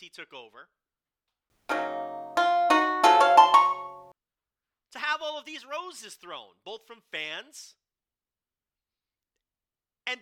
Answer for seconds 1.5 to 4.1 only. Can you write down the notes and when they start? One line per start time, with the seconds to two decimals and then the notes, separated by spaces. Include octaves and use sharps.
1.69 C#3 F#3 A#3 D#4
2.37 F4
2.70 D#4 F#4
3.04 C#3 F#3 C4 F4 A4
3.20 C#5 F5
3.37 A5 C6
3.54 A#5 C#6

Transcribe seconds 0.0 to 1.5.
he took over